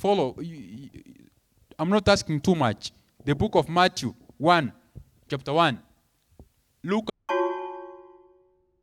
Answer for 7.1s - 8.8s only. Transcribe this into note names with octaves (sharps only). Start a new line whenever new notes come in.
F4 F#4 C#5 G#5 A5 C#6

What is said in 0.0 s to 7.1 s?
follow. I'm not asking too much. The book of Matthew 1, chapter 1. Look